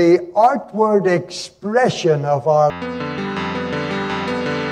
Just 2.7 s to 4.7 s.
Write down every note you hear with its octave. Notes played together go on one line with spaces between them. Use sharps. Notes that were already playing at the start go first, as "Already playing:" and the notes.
Already playing: F2
B3
D3
G3
F2
B3
D3
G3
F2
B3
D3